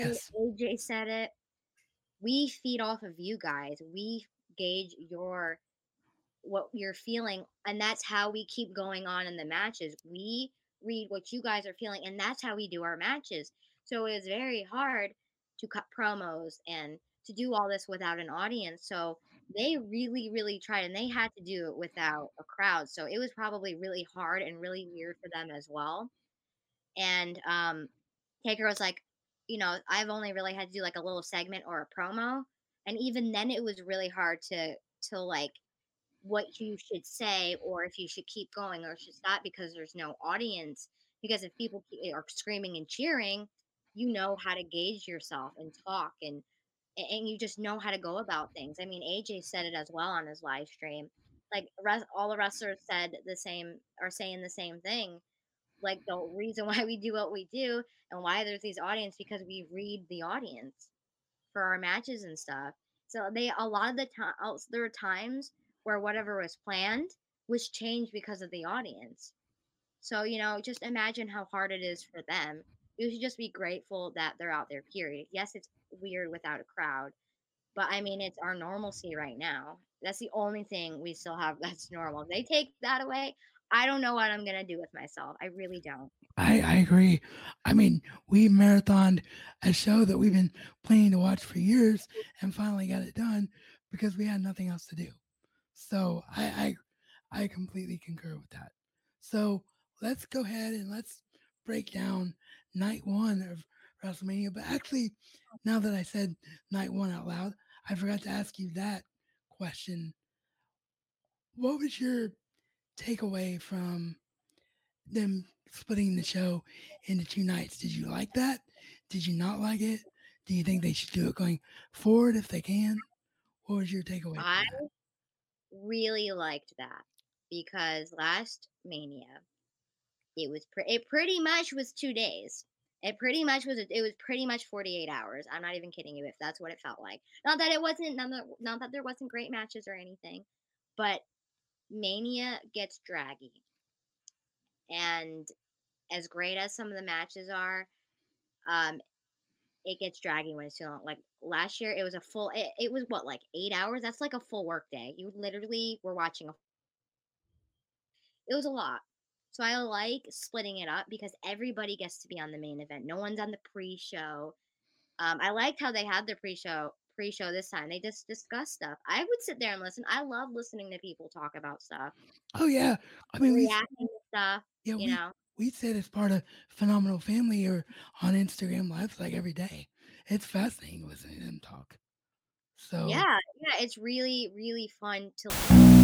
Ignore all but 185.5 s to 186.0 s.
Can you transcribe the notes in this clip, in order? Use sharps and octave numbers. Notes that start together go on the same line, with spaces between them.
B1